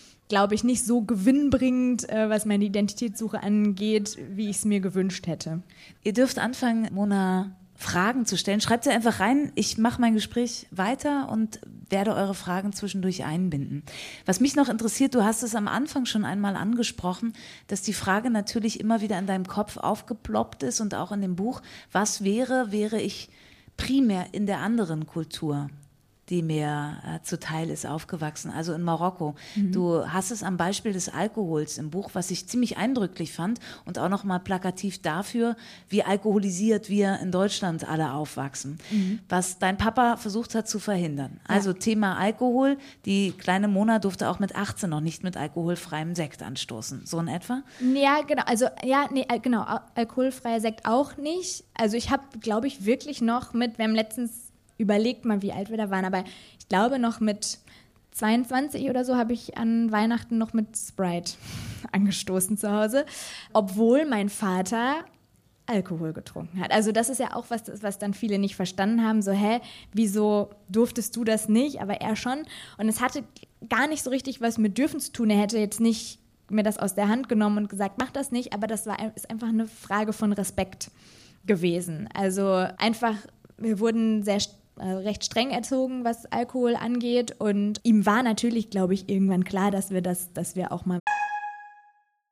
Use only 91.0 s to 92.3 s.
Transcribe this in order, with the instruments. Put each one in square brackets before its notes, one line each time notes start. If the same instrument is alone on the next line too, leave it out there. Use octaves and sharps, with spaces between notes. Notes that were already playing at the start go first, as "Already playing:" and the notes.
[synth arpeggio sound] G#5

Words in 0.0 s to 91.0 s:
glaube ich, nicht so gewinnbringend, äh, was meine Identitätssuche angeht, wie ich es mir gewünscht hätte. Ihr dürft anfangen, Mona, Fragen zu stellen. Schreibt sie einfach rein. Ich mache mein Gespräch weiter und werde eure Fragen zwischendurch einbinden. Was mich noch interessiert, du hast es am Anfang schon einmal angesprochen, dass die Frage natürlich immer wieder in deinem Kopf aufgeploppt ist und auch in dem Buch. Was wäre, wäre ich primär in der anderen Kultur? Die mir äh, zuteil ist, aufgewachsen, also in Marokko. Mhm. Du hast es am Beispiel des Alkohols im Buch, was ich ziemlich eindrücklich fand und auch nochmal plakativ dafür, wie alkoholisiert wir in Deutschland alle aufwachsen, mhm. was dein Papa versucht hat zu verhindern. Also ja. Thema Alkohol, die kleine Mona durfte auch mit 18 noch nicht mit alkoholfreiem Sekt anstoßen, so in etwa? Ja, genau, also ja, nee, genau, alkoholfreier Sekt auch nicht. Also ich habe, glaube ich, wirklich noch mit, wir haben letztens überlegt mal, wie alt wir da waren, aber ich glaube noch mit 22 oder so habe ich an Weihnachten noch mit Sprite angestoßen zu Hause, obwohl mein Vater Alkohol getrunken hat. Also das ist ja auch was, was dann viele nicht verstanden haben. So, hä, wieso durftest du das nicht? Aber er schon. Und es hatte gar nicht so richtig was mit dürfen zu tun. Er hätte jetzt nicht mir das aus der Hand genommen und gesagt, mach das nicht. Aber das war ist einfach eine Frage von Respekt gewesen. Also einfach, wir wurden sehr recht streng erzogen, was Alkohol angeht. Und ihm war natürlich, glaube ich, irgendwann klar, dass wir das, dass wir auch mal